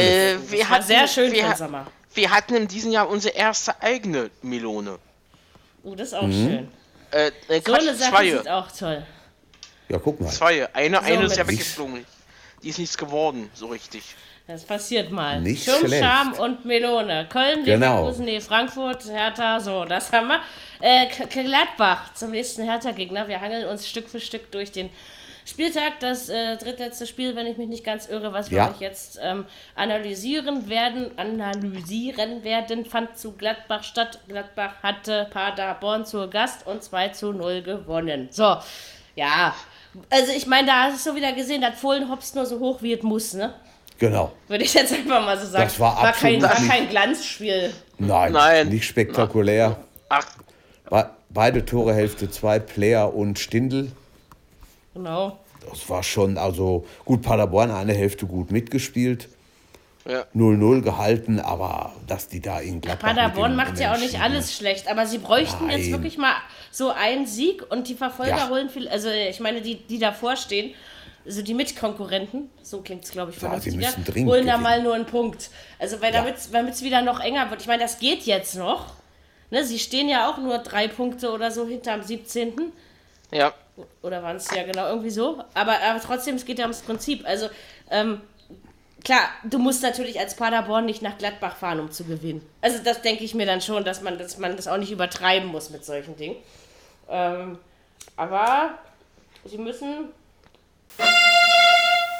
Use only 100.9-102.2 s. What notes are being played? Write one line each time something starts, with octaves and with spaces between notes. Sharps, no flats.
F5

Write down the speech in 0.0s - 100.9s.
Äh, wir hatten, sehr schön wir, Sommer. Wir hatten in diesem Jahr unsere erste eigene Melone. Oh, das ist auch mhm. schön. Äh, äh, so eine Sache zwei. sieht auch toll. Ja, guck mal. Zwei. Eine, so eine ist ja weggeflogen. Die ist nichts geworden, so richtig. Das passiert mal. Nicht Schirm, schlecht. Scham und Melone. Köln, genau. Leverkusen, nee, Frankfurt, Hertha, so, das haben wir. Äh, Gladbach zum nächsten Hertha-Gegner. Wir hangeln uns Stück für Stück durch den Spieltag, das äh, drittletzte Spiel, wenn ich mich nicht ganz irre, was wir ja. euch jetzt ähm, analysieren werden, analysieren werden, fand zu Gladbach statt. Gladbach hatte Paderborn zur Gast und 2 zu 0 gewonnen. So, ja. Also ich meine, da hast du wieder gesehen, dass Fohlen hopst nur so hoch, wie es muss, ne? Genau. Würde ich jetzt einfach mal so sagen. Das war, war kein, war kein Glanzspiel. Nein, Nein. nicht spektakulär. Ach. Beide Tore Hälfte 2, Player und Stindl. Genau. Das war schon, also gut, Paderborn eine Hälfte gut mitgespielt. 0-0 ja. gehalten, aber dass die da in Gladbach. Paderborn macht ja auch nicht alles schlecht, aber sie bräuchten Nein. jetzt wirklich mal so einen Sieg und die Verfolger ja. holen viel, also ich meine, die, die davor stehen, also die Mitkonkurrenten, so klingt es glaube ich ja, sie müssen dringend holen da mal nur einen Punkt. Also weil damit es wieder noch enger wird. Ich meine, das geht jetzt noch. Ne, sie stehen ja auch nur drei Punkte oder so hinterm 17. Ja. Oder waren es ja genau irgendwie so. Aber, aber trotzdem, es geht ja ums Prinzip. Also, ähm, klar, du musst natürlich als Paderborn nicht nach Gladbach fahren, um zu gewinnen. Also, das denke ich mir dann schon, dass man, dass man das auch nicht übertreiben muss mit solchen Dingen. Ähm, aber sie müssen